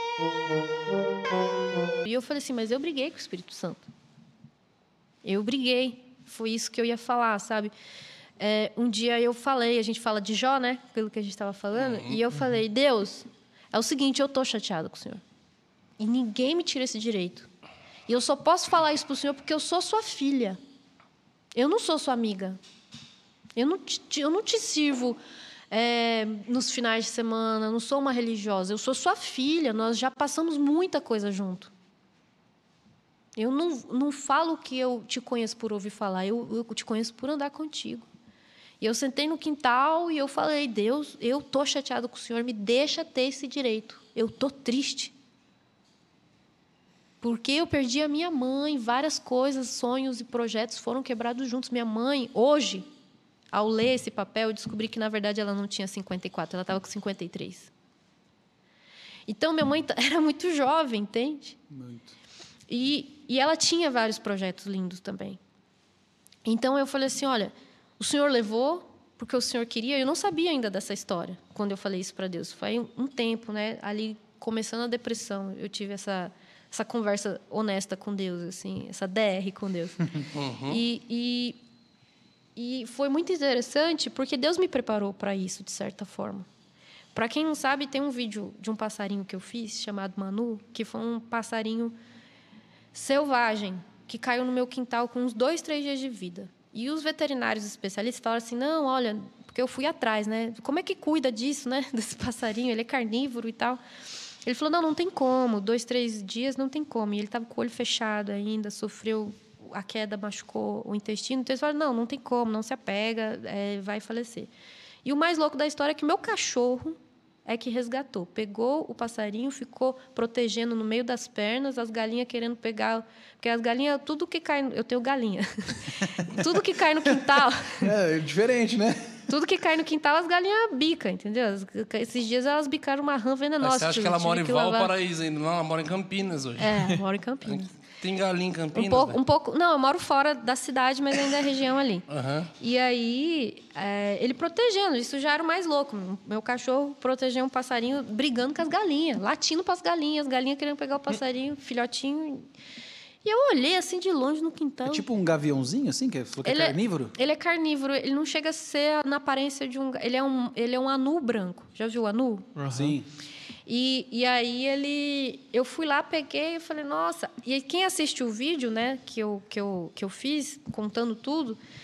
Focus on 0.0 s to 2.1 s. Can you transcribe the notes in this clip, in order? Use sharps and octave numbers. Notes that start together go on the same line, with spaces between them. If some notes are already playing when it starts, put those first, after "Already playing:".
Already playing: A#4
E3
D#3
G3
C5
F#3 B4
F3